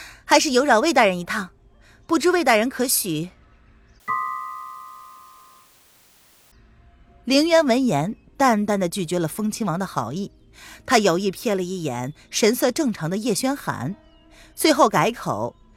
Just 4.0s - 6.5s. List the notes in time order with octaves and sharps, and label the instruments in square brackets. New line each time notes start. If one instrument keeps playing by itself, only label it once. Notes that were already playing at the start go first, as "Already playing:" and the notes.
[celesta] C6 D6 D#6 B6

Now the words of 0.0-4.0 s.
还是有扰魏大人一趟，不知魏大人可许？